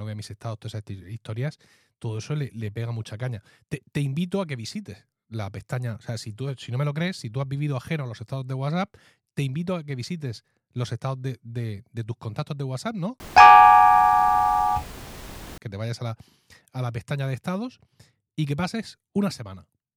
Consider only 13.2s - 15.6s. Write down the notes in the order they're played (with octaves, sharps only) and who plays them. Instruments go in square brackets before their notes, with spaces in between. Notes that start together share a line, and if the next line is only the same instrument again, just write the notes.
[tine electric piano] F#5 G#5 A#5 D6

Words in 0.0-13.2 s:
vea mis estados, todas esas historias, todo eso le, pega mucha caña. Te, invito a que visites la pestaña, o sea, si, tú, si no me lo crees, si tú has vivido ajeno a los estados de WhatsApp, te invito a que visites los estados de, de, tus contactos de WhatsApp, ¿no?